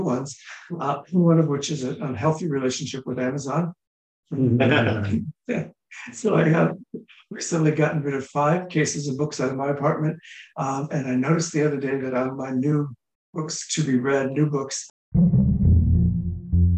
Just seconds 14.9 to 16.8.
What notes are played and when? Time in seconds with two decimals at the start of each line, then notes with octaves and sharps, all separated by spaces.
15.15 D#3 F3 G3
15.33 D1 C3 G3 G#3
15.62 F1 E2 A#2
15.94 F3
16.53 F2